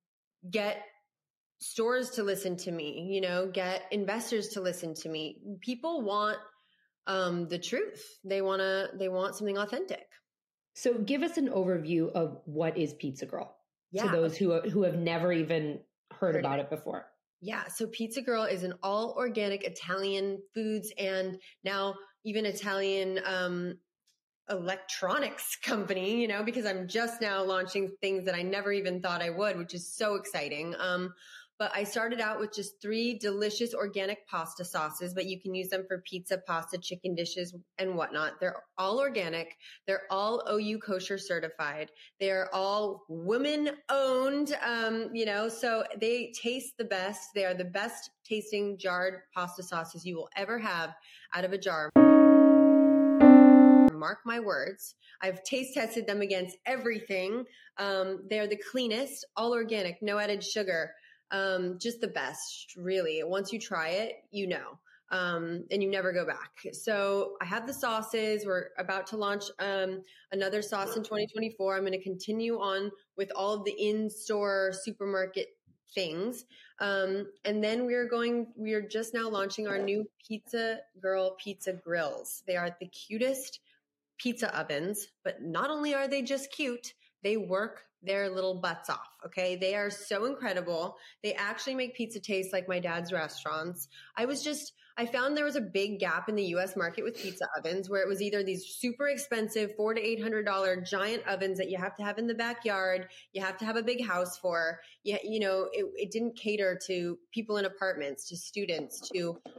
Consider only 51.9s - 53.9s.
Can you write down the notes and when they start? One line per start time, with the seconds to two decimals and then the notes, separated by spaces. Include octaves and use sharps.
51.96 C#4 D#4
53.20 C4 D4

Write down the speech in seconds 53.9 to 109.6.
Mark my words. I've taste tested them against everything. Um, they're the cleanest, all organic, no added sugar um, just the best, really. Once you try it, you know. Um, and you never go back. So I have the sauces. We're about to launch um, another sauce in 2024. I'm going to continue on with all of the in-store supermarket things. Um, and then we are going, we are just now launching our new Pizza Girl Pizza Grills. They are the cutest pizza ovens, but not only are they just cute, they work their little butts off. Okay. They are so incredible. They actually make pizza taste like my dad's restaurants. I was just, I found there was a big gap in the US market with pizza ovens where it was either these super expensive four to eight hundred dollar giant ovens that you have to have in the backyard, you have to have a big house for. You, you know, it, it didn't cater to people in apartments, to students, to